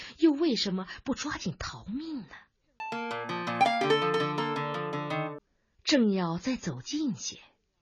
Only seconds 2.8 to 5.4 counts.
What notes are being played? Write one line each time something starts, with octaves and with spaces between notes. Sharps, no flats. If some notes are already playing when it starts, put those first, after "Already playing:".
Already playing: A5
A#3
A#2
F3
A#2
G5
A#3 F5
D3 G4
A4
F3
A4
D3
A#3 A4
D3
F3
D3
D#3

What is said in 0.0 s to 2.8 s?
又为什么不抓紧逃命呢？